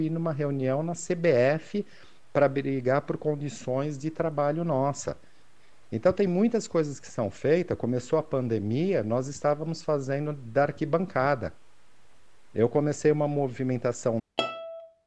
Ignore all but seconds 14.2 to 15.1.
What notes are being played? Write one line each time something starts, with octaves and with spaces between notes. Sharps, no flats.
E5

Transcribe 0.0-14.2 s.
ir numa reunião na CBF para brigar por condições de trabalho nossa. Então tem muitas coisas que são feitas. Começou a pandemia, nós estávamos fazendo da arquibancada. Eu comecei uma movimentação